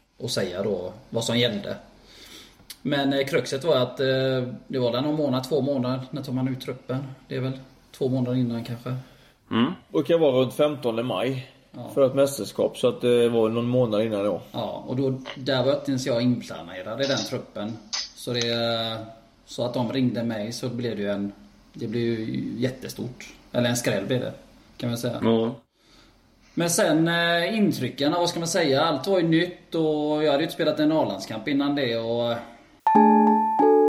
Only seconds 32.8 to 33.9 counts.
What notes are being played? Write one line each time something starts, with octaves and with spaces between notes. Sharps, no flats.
A5
A3 D4 G#4 G#5
A5
D4 F#4 A4 G#5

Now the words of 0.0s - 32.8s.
Och säga då vad som gällde. Men eh, kruxet var att eh, det var någon månad, två månader. När tar man ut truppen? Det är väl två månader innan kanske. Mm. Och det kan vara runt 15 maj. Ja. För ett mästerskap. Så att det var någon månad innan då. Ja, och då, där var inte ens jag inplanerad i den truppen. Så det... Så att de ringde mig så blev det ju en... Det blev ju jättestort. Eller en skräll blev det. Kan man säga. Ja. Men sen eh, intrycken, vad ska man säga? Allt var ju nytt och jag hade ju inte spelat en A-landskamp innan det och...